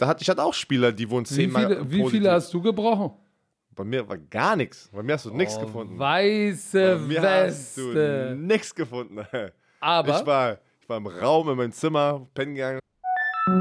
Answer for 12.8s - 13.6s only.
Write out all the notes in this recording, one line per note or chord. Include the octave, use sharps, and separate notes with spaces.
F#5
A6
E6
F#3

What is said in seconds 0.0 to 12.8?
Da hatte ich hatte auch Spieler, die wurden Wie zehnmal wie positiv. viele hast du gebrochen? Bei mir war gar nichts. Bei mir hast du nichts Oh, gefunden. Weiße Bei mir hast du Weste. nichts gefunden. Aber Ich war, ich war im Raum, in meinem Zimmer, pennen gegangen.